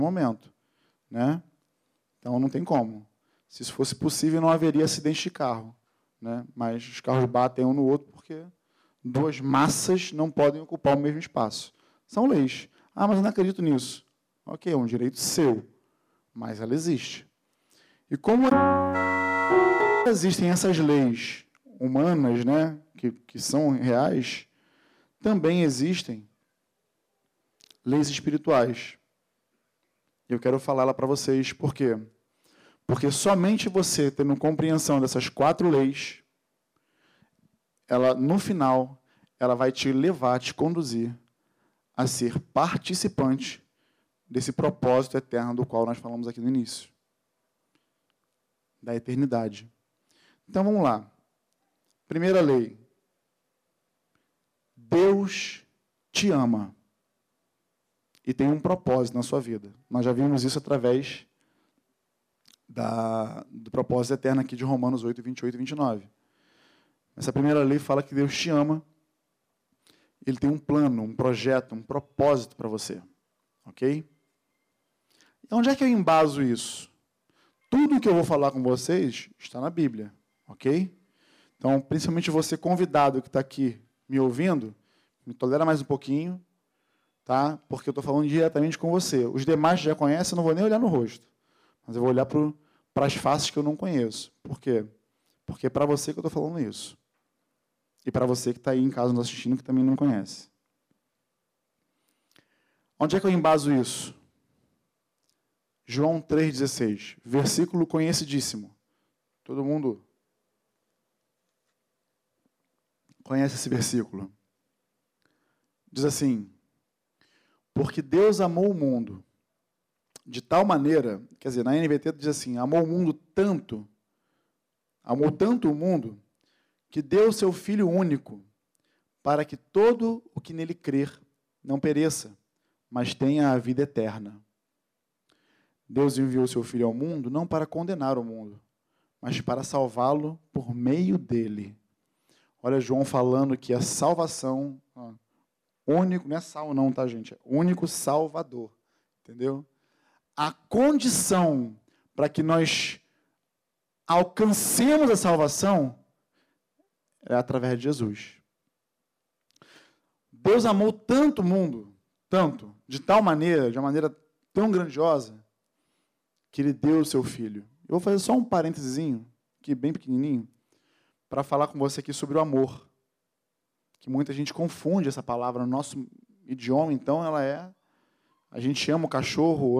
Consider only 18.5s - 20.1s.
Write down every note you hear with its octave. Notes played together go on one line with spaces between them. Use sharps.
F#2 C#4
A#4 E5
F4 F#4 G5
G#4 A5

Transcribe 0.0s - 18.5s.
momento. Né? Então não tem como. Se isso fosse possível, não haveria acidente de carro. Né? Mas os carros batem um no outro porque duas massas não podem ocupar o mesmo espaço. São leis. Ah, mas eu não acredito nisso. Ok, é um direito seu, mas ela existe. E como